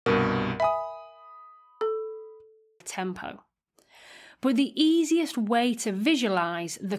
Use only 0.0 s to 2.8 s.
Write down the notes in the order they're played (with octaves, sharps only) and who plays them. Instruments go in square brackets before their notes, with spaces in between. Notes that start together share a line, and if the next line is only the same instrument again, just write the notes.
[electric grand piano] C2 G2 B2 [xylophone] A#4
[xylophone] E5 G#5 [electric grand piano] B5 D#6
[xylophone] A4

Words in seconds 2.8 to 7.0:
tempo. But the easiest way to visualize the